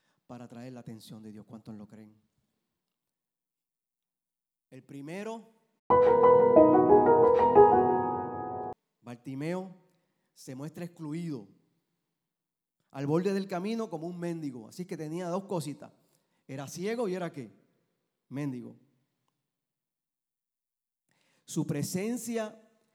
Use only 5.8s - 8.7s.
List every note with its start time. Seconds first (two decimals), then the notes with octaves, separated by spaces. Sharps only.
5.90 B4 B5
6.06 A#4 A#5
6.23 B4 B5
6.39 A#4 A#5
6.56 D#4 D#5
6.73 F#4 F#5
6.89 G#4 G#5
7.06 A#4 A#5
7.22 B4 B5
7.39 A#4 A#5
7.55 G#4 G#5
7.72 F#4 F#5